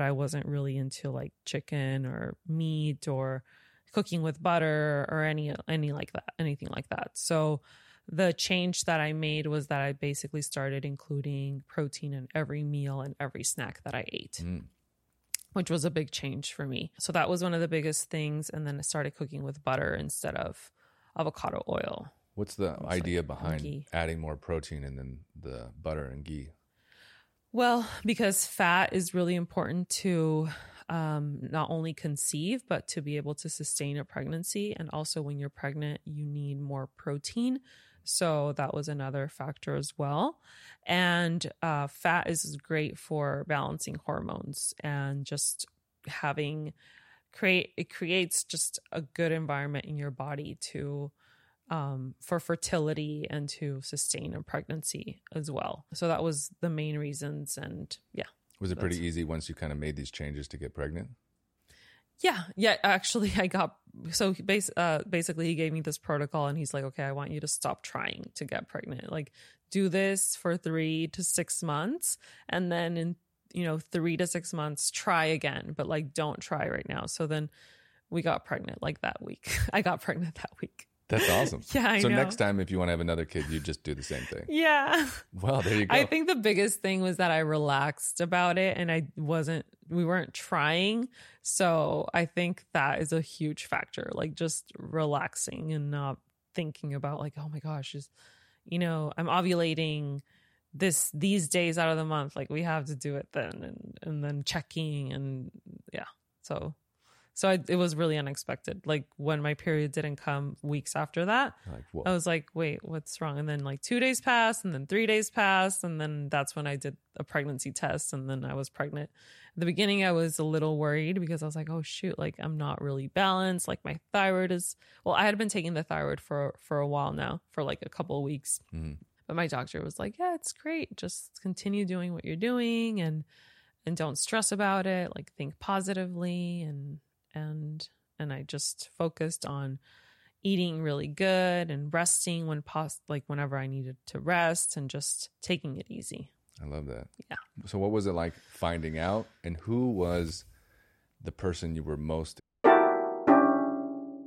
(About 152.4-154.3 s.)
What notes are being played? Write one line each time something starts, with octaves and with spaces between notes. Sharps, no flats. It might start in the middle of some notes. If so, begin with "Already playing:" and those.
E4 F#4 G4 A4 A#4 D5
C#4 D4 E4 G4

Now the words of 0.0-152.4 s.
I wasn't really into like chicken or meat or cooking with butter or any any like that, anything like that. So the change that I made was that I basically started including protein in every meal and every snack that I ate. Mm. Which was a big change for me. So that was one of the biggest things. And then I started cooking with butter instead of avocado oil. What's the idea behind adding more protein and then the butter and ghee? Well, because fat is really important to um, not only conceive, but to be able to sustain a pregnancy. And also, when you're pregnant, you need more protein. So that was another factor as well. And uh, fat is great for balancing hormones and just having create it creates just a good environment in your body to um, for fertility and to sustain a pregnancy as well. So that was the main reasons. And yeah, Was it pretty easy once you kind of made these changes to get pregnant? Yeah, yeah. Actually, I got so bas- uh, basically he gave me this protocol, and he's like, "Okay, I want you to stop trying to get pregnant. Like, do this for three to six months, and then in you know three to six months, try again. But like, don't try right now." So then we got pregnant like that week. I got pregnant that week. That's awesome. Yeah, I so know. next time, if you want to have another kid, you just do the same thing. Yeah. Well, there you go. I think the biggest thing was that I relaxed about it and I wasn't, we weren't trying. So I think that is a huge factor, like just relaxing and not thinking about, like, oh my gosh, is, you know, I'm ovulating this, these days out of the month. Like we have to do it then and, and then checking and yeah. So, so I, it was really unexpected. Like when my period didn't come weeks after that, like. I was like, wait, what's wrong? And then like two days passed, and then three days passed, and then that's when I did a pregnancy test, and then I was pregnant. At the beginning, I was a little worried because I was like, oh shoot, like I'm not really balanced. Like my thyroid is well, I had been taking the thyroid for for a while now, for like a couple of weeks. Mm-hmm. But my doctor was like, yeah, it's great. Just continue doing what you're doing and and don't stress about it. Like think positively and and and I just focused on eating really good and resting when pos like whenever I needed to rest and just taking it easy. I love that. Yeah. So, what was it like finding out, and who was the person you were most